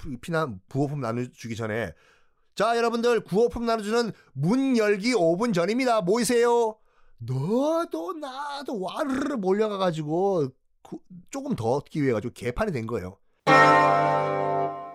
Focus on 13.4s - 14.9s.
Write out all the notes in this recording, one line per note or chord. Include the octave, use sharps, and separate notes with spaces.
G2 D3 C4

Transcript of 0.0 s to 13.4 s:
피난 부호품 나눠주기 전에 자 여러분들 구호품 나눠주는 문 열기 5분 전입니다. 모이세요. 너도 나도 와르르 몰려가가지고 조금 더 얻기 위해 가지고 개판이 된 거예요.